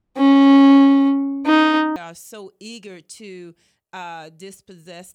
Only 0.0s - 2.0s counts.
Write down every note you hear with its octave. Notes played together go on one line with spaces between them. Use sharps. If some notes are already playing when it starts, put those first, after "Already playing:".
C#4
D#4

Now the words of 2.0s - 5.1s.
are so eager to uh, dispossess